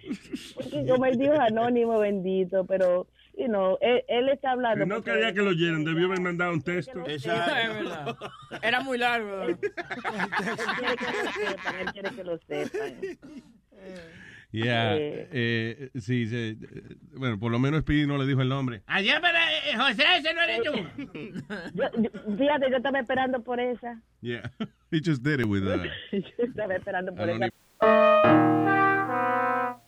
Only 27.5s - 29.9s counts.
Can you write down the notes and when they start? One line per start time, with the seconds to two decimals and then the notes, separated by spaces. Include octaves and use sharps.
27.82 A3 D#5
28.24 A#2 D#3
28.66 G4
29.07 B3 C4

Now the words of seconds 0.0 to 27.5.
Porque como él dijo anónimo, bendito, pero, you know, él, él está hablando. Que no quería que lo oyeran, debió haber mandado un texto. Es verdad. Era muy largo. Él quiere que lo sepan, él quiere que lo sepan. Yeah, Eh. eh, sí, sí, eh, bueno, por lo menos Speedy no le dijo el nombre. Allá para José, ese no eres tú. fíjate, yo estaba esperando por esa. Yeah, he just did it with uh, Yo estaba esperando por esa.